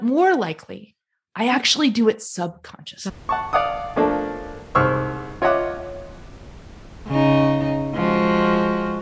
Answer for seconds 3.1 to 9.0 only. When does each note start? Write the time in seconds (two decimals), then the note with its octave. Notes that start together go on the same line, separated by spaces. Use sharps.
3.29 F#5 A5 C#6
3.53 D5 F5 F#5 D6 D#6
3.96 F3 A3 A#3 D4
4.75 C2 G#2 C5 C#6 E6 F6
5.42 F4 C#5 D#5 E5 F#5 D6
7.07 C#3 D#4
7.95 F3 G#3 F#4